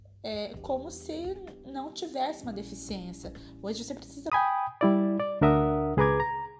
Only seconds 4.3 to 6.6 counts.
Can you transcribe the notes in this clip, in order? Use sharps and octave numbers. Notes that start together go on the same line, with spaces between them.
G5 G#5 B5 D#6
G3 E4 D5
D5
D2 D4 A#4 E5 F#5 D#6
C#2 G#4 B4 A#5 D6 G#6
A#5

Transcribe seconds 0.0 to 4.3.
é, como se não tivesse uma deficiência. Hoje você precisa